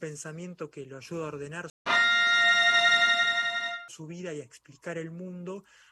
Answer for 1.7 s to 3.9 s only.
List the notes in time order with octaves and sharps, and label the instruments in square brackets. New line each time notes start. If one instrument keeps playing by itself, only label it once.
[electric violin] F5 A#6